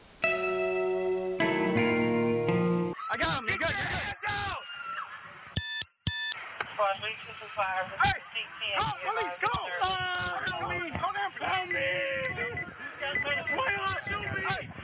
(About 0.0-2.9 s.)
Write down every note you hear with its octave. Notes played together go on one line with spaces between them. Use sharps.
F#3 E5
D#3 F#3 A3 E4
A#2 F4 A#4
F3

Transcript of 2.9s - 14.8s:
I got him. You're good. You're good. Down. Hey! Go, police, go! Uh, help me! Come down, help me! Hey,